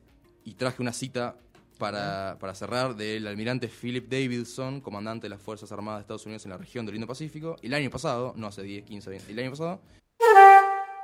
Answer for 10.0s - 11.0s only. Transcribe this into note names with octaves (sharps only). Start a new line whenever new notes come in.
A#4
A4
G4